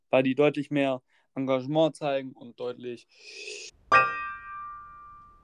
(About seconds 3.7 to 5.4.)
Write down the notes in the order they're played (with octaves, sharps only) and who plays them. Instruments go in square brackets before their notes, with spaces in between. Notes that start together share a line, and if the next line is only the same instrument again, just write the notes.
[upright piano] D6 F6 G6 A#6 D#7 E7